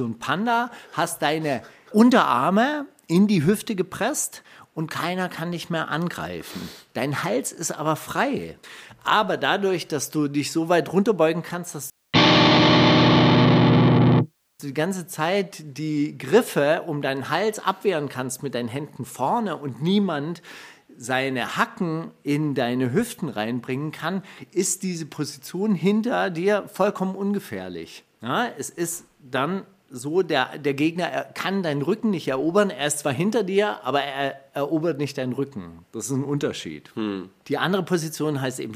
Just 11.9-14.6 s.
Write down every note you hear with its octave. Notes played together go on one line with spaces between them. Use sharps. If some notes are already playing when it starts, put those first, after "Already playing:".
B2 D#3 F3 D4 D#4 G4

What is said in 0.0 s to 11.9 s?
ein Panda, hast deine Unterarme in die Hüfte gepresst und keiner kann dich mehr angreifen. Dein Hals ist aber frei. Aber dadurch, dass du dich so weit runterbeugen kannst, dass